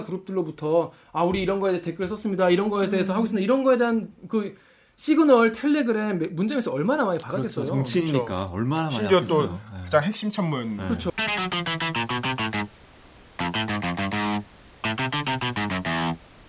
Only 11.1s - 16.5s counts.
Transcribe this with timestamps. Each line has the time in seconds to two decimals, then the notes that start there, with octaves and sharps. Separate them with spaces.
11.19 A3
11.28 G#3
11.38 F#3
11.53 F3
11.67 E3
11.82 E3
11.96 A#2
12.10 B2
12.25 C3
12.39 A2
12.54 G#2
13.40 F2
13.55 A2
13.69 G#2
13.83 F2
13.99 G2
14.13 G#2
14.85 A2
14.99 C3
15.14 D3
15.28 C3
15.42 B2
15.57 G#2
15.71 F#2
15.86 E2